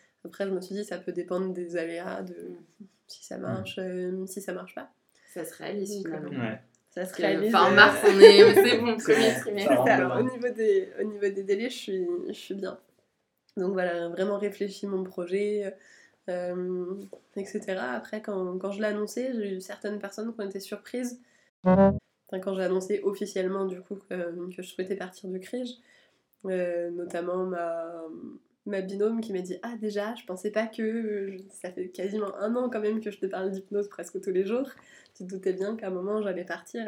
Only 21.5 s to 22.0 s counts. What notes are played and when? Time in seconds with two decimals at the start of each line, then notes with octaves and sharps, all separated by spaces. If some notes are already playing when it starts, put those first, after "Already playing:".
21.66 F2 C3 E3 F#3 G#3
21.76 G3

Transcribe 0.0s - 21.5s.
Après, je me suis dit, ça peut dépendre des aléas, de si ça marche, euh, si ça marche pas. Ça se réalise finalement. Ouais. Ça se réalise. Fin euh, mars, on est, c'est bon, C'est premier bon. trimestre. Ça au niveau des, au niveau des délais, je suis, je suis bien. Donc voilà, vraiment réfléchi mon projet, euh, etc. Après, quand, quand je l'ai annoncé, j'ai eu certaines personnes qui ont été surprises.